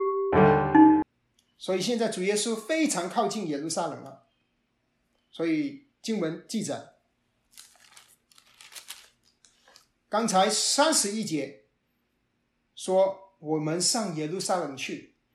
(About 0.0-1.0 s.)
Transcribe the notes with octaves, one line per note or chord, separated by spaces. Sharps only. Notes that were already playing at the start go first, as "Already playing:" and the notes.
Already playing: G4
D#2 D3 G3
D#4